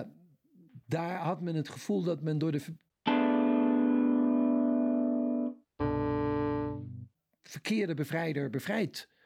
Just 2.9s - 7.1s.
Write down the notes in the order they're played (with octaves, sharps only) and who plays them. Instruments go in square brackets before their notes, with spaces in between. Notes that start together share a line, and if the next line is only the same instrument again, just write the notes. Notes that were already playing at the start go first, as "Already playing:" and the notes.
[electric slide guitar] A3 B3 D4 G#4 A5
[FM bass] C2 [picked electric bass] G2 B2 [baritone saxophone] D3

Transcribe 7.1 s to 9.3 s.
verkeerde bevrijder bevrijd